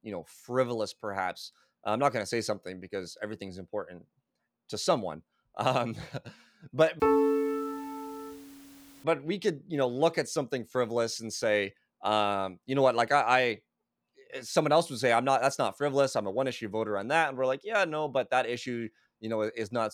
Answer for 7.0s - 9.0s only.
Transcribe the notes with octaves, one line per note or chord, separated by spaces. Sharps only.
C#4 A4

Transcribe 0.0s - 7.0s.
you know, frivolous, perhaps. I'm not going to say something because everything's important to someone. Um, but